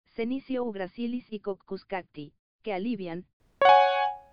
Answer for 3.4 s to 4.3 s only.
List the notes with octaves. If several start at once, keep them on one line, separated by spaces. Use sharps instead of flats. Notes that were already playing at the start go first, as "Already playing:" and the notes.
C#5 F#5 G#5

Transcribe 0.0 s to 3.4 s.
cenicio ugracilis y coccus cacti, que alivian,